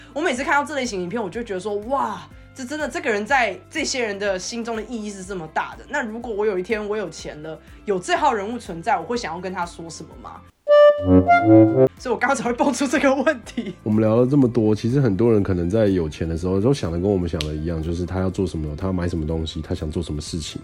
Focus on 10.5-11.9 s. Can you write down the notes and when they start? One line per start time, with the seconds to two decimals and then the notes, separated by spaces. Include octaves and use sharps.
10.70 D5
11.01 F#2
11.29 F5
11.41 A2
11.70 C3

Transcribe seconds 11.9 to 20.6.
所以我刚刚才会蹦出这个问题。我们聊了这么多，其实很多人可能在有钱的时候都想的跟我们想的一样，就是他要做什么，他要买什么东西，他想做什么事情。